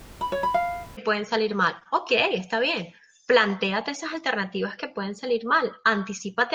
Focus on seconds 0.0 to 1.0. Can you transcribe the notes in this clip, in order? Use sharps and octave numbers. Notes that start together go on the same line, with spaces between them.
B5
C#5
B5
F5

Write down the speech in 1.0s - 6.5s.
pueden salir mal. Ok, está bien. Plantéate esas alternativas que pueden salir mal, anticipate